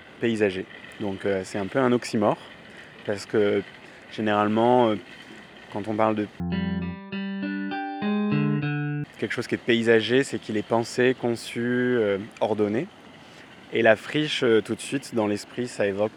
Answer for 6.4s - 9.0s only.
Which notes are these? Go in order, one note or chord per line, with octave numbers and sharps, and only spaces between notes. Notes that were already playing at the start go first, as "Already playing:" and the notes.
Already playing: F2
G3
G3
G3
D4
G4
G#3
D3
D3